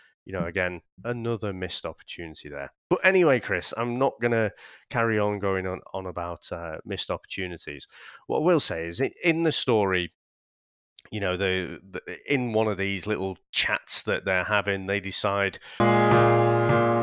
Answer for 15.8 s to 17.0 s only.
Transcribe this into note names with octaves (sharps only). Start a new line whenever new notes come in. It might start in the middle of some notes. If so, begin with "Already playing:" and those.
Already playing: A#2 G#3 G#4
A#2
A#2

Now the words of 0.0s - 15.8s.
you know, again, another missed opportunity there. But anyway, Chris, I'm not going to carry on going on, on about uh, missed opportunities. What I will say is, in the story, you know, the, the, in one of these little chats that they're having, they decide,